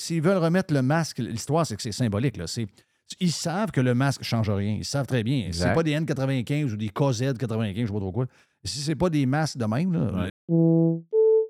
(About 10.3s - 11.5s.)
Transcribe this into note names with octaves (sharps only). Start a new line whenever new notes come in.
E3
A4